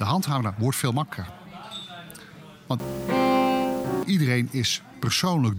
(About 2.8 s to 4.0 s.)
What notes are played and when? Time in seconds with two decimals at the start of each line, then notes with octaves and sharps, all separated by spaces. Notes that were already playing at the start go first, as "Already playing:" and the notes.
Already playing: C2 C3 F3 G#3
3.08 C2 C3 F3 G#3 C4
3.84 C3 D#3 F#3 C#4 F#4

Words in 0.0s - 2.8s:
handhaving wordt veel makkelijker. Want